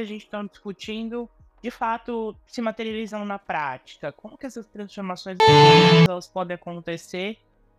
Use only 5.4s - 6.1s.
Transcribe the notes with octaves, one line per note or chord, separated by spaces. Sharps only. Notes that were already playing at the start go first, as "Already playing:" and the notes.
Already playing: A4
D3
E3
F3
E3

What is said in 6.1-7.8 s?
elas podem acontecer